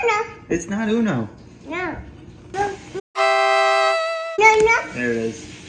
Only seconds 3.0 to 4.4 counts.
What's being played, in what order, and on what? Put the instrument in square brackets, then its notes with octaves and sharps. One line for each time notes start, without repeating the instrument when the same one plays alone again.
[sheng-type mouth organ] G4 C6 D#6 [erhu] E5